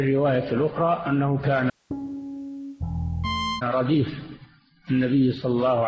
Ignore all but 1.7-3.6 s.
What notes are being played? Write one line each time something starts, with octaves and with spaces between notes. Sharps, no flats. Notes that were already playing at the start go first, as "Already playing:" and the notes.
C#4
E1 E3
A3 C6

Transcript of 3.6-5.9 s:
رديف النبي صلى الله